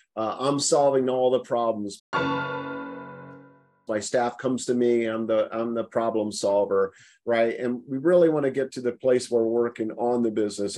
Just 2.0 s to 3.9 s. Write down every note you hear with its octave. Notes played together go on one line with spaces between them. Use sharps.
F#1 B4 A5 C#6 F6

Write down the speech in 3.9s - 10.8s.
My staff comes to me. I'm the I'm the problem solver, right? And we really want to get to the place where we're working on the business